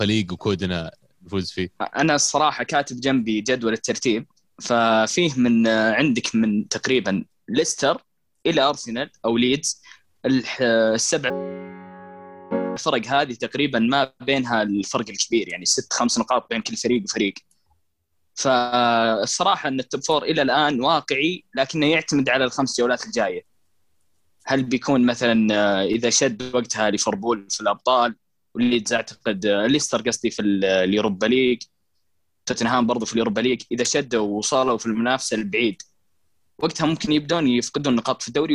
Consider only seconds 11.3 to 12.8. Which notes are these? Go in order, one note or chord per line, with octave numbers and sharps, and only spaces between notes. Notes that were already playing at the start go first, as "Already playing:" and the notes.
Already playing: F#3 C#4 G#4
F#3 A#3 C#4